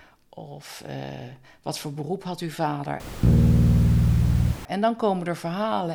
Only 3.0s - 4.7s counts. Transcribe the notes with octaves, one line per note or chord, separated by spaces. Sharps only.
A#1 D#2